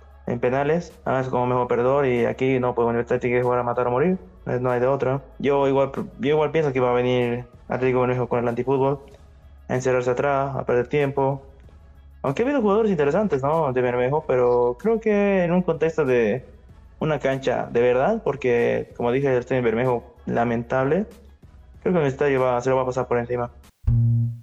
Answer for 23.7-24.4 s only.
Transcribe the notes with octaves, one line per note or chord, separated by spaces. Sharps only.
A#2